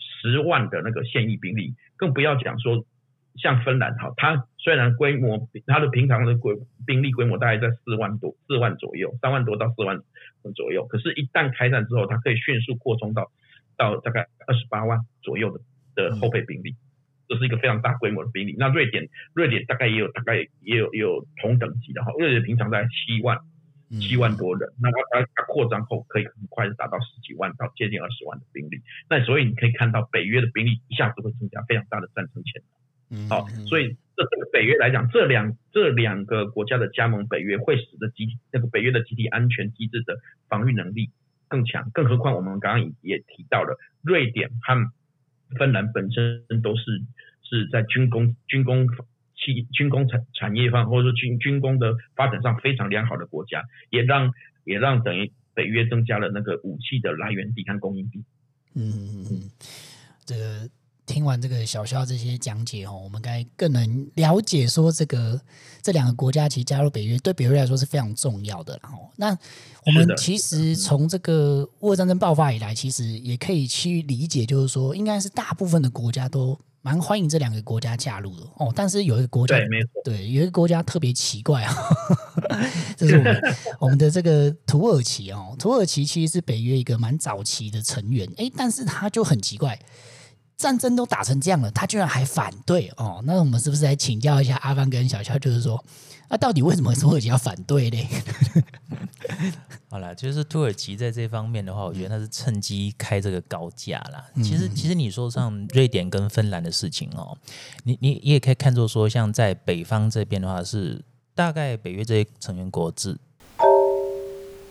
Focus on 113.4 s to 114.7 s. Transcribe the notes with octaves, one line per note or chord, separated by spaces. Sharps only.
G4 C#5 D#5 E5 A5 A#5